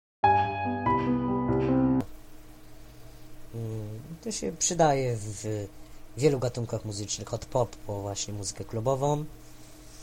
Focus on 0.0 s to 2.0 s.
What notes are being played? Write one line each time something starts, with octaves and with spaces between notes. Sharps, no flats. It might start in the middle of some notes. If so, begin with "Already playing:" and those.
G2 G#5
G2
B3
C2 B5
B3
G3
C2
C4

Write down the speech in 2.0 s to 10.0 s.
Y, to się przydaje w wielu gatunkach muzycznych, od pop po właśnie muzykę klubową.